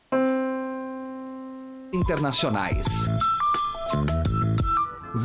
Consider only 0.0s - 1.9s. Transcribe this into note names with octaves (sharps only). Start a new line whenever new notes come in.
C4